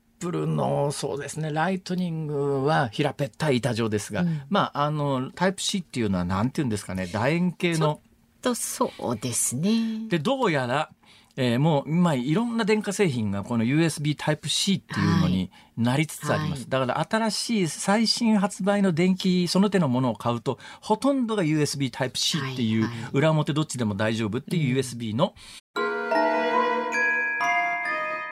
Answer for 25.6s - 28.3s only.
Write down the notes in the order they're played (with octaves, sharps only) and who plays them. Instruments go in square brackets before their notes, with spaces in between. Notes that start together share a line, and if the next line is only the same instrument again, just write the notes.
[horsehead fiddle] A#3 B4 [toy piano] G#4 C6 [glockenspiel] F6
[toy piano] D#4 E5 [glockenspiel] A#5 A#6
[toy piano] F4 C6
[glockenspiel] G#6 D7 D#7
[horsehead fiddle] F5 [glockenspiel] B5 C7 [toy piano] C#6 D#6
[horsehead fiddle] D#5 [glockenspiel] A6